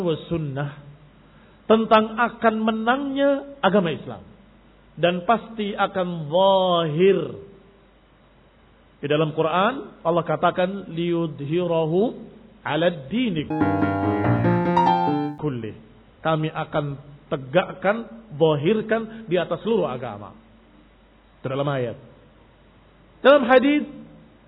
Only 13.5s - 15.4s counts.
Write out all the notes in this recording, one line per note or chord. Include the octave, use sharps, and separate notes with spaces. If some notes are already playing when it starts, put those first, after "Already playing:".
Already playing: D#3 G#5
G2
G2
G#2
A#1
F3
F3
A#5
F3 G5 A5
D3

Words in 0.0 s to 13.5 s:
was sunnah tentang akan menangnya agama Islam dan pasti akan zahir. Di dalam Quran Allah katakan liyudhirahu ala dini